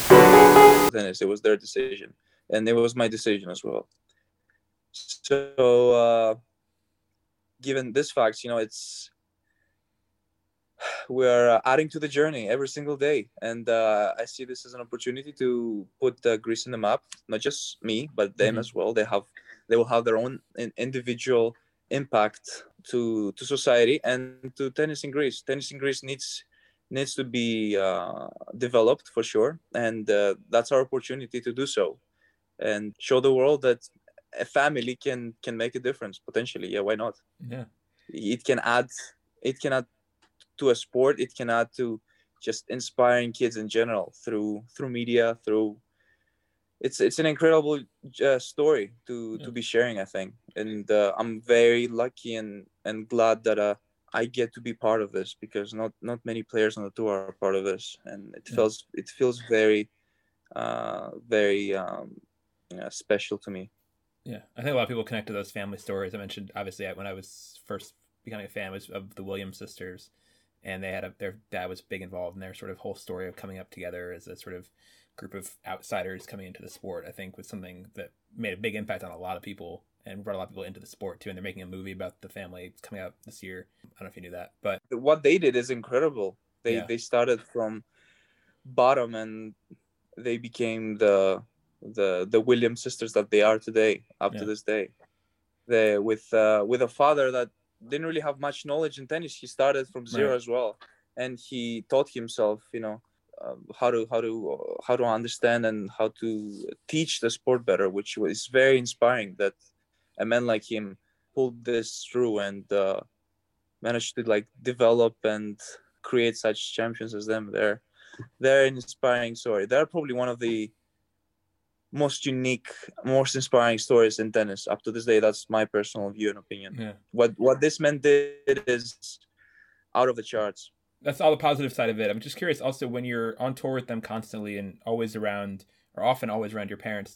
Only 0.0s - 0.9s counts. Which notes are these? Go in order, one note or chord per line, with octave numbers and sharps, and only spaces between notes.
D3 F#3 B3 D4 F#4
G#4
G#4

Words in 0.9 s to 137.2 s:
tennis. It was their decision and it was my decision as well. So, uh, given this fact, you know, it's we're adding to the journey every single day, and uh, I see this as an opportunity to put uh, Greece in the map. Not just me, but them mm-hmm. as well. They have they will have their own individual impact to to society and to tennis in Greece. Tennis in Greece needs needs to be uh, developed for sure, and uh, that's our opportunity to do so and show the world that a family can can make a difference potentially yeah why not yeah it can add it can add to a sport it can add to just inspiring kids in general through through media through it's it's an incredible uh, story to yeah. to be sharing. I think, and uh, I'm very lucky and and glad that uh, I get to be part of this because not not many players on the tour are part of this, and it yeah. feels it feels very uh, very um, Uh, special to me. Yeah, I think a lot of people connect to those family stories. I mentioned obviously when I was first becoming a fan was of the Williams sisters, and they had a their dad was big involved in their sort of whole story of coming up together as a sort of group of outsiders coming into the sport. I think was something that made a big impact on a lot of people and brought a lot of people into the sport too. And they're making a movie about the family it's coming out this year. I don't know if you knew that, but what they did is incredible. They yeah. they started from bottom and they became the the the Williams sisters that they are today, up yeah. to this day. They with uh, with a father that didn't really have much knowledge in tennis. He started from zero right. as well, and he taught himself, you know, uh, how to how to uh, how to understand and how to teach the sport better, which was very inspiring. That a man like him pulled this through and uh, managed to like develop and create such champions as them. They're they're an inspiring story. They're probably one of the most unique, most inspiring stories in tennis up to this day. That's my personal view and opinion. Yeah. What what this man did is out of the charts. That's all the positive side of it. I'm just curious also when you're on tour with them constantly and always around or often always around your parents